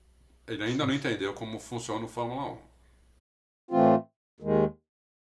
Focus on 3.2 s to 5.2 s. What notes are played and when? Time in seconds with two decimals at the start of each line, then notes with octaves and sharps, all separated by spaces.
3.71 A2 E3 A3 C4 F4
4.40 D#2 D#3 G#3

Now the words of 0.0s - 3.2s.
ele ainda não entendeu como funciona o Fórmula 1.